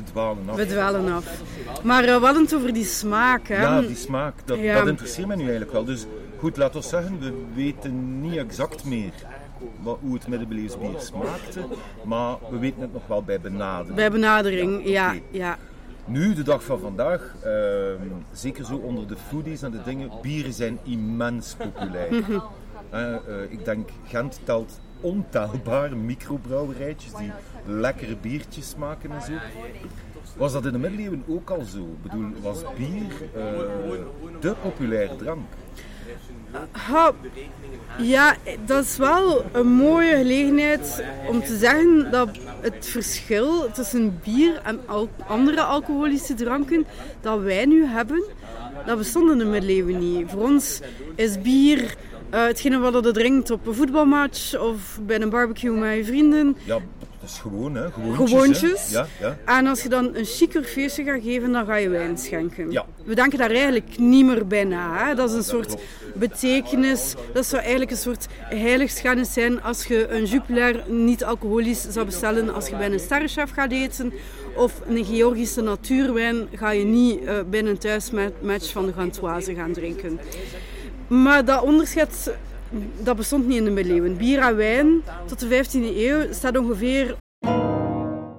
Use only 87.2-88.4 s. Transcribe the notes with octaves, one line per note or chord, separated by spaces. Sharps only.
F#1 D#2 A2 D#3 A#3 D#4 B4 F5